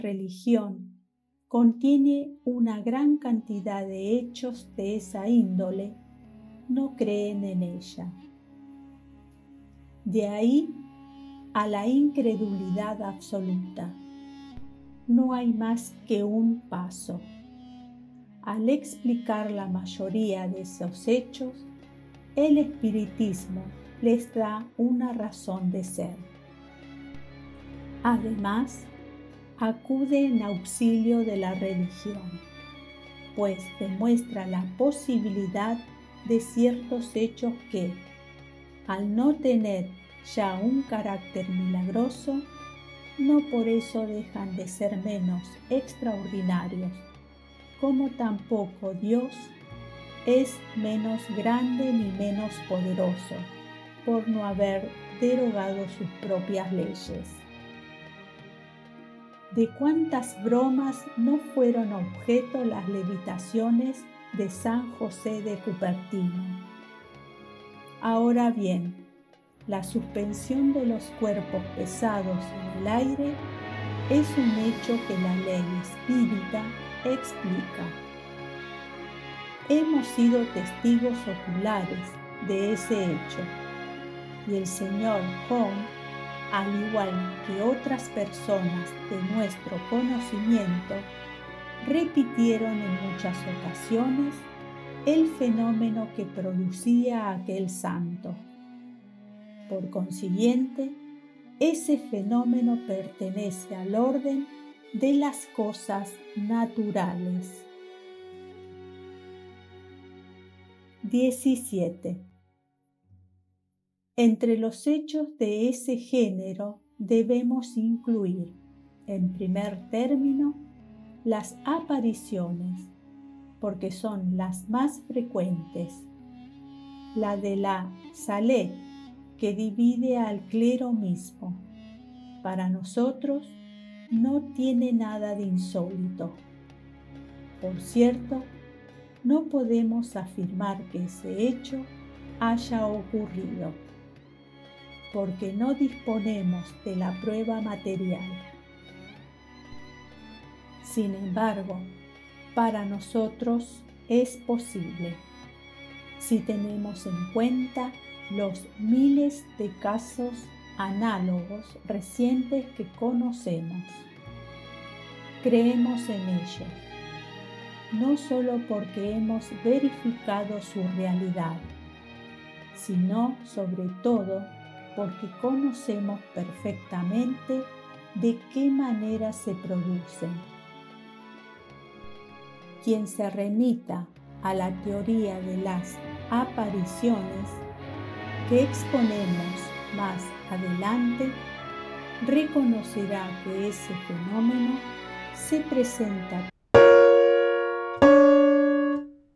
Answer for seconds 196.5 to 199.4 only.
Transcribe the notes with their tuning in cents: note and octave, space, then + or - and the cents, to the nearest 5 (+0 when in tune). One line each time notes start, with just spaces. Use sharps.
F4 +15 A#4 +10 C#5 +0
D4 -20 C#5 +0